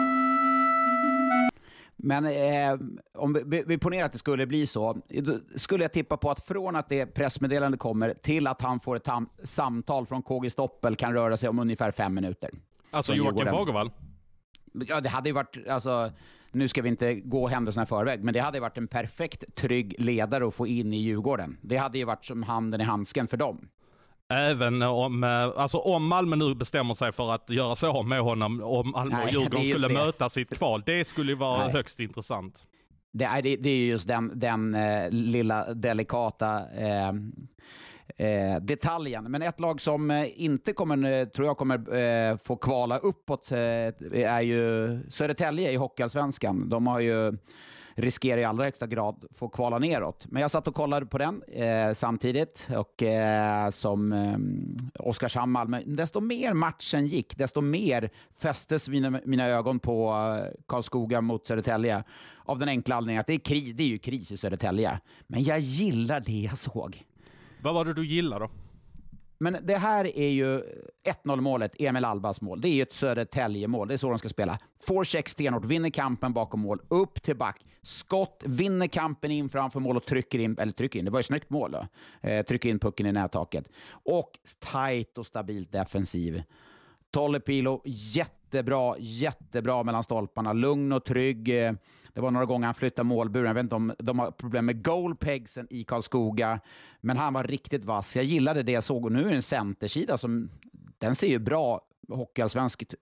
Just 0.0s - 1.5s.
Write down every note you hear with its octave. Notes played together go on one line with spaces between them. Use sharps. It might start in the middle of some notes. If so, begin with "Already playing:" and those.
Already playing: C4 E5
C4
B3
D4
C4
B3 F#5